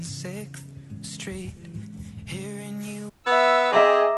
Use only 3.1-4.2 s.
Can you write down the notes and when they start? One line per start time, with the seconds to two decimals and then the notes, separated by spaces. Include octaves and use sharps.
3.27 B3 E5 E6
3.73 C4 G#4 D#5 E5 A#5 D6